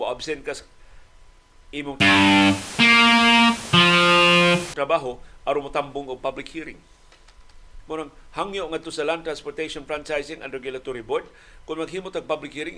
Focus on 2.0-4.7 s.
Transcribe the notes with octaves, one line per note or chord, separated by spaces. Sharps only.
G2
A#3
F3